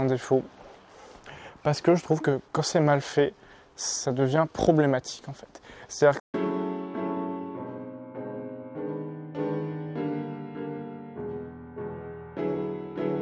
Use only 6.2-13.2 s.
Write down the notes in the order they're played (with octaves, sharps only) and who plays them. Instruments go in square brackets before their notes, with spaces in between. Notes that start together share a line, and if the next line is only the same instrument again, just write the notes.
[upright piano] F#3 A3 C#4 E4 G#4
F#3 A3 C#4 E4 G#4
B2 G#3 C4 D#4
B2 G#3 C4 D#4
D#3 G#3 B3 D4
D#3 G#3 B3 D4
D3 G3 A#3
D3 G3 A#3
E2 B2 G#3
E2 B2 G#3
D3 F#3 B3 E4 G#4
D3 F#3 B3 E4 G#4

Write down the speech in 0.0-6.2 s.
un défaut. Parce que je trouve que quand c'est mal fait, ça devient problématique en fait. C'est-à-dire